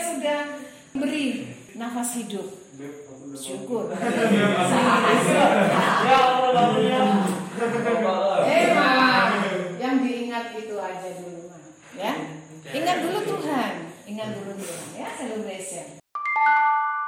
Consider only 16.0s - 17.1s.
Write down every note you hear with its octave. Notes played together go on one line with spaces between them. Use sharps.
D6
C7
A5
F#6
D6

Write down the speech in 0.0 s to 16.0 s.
sudah beri nafas hidup. Syukur. Ya Allah, malah yang diingat itu aja dulu mah. Ya. Ingat dulu Tuhan, ingat dulu Tuhan ya celebration.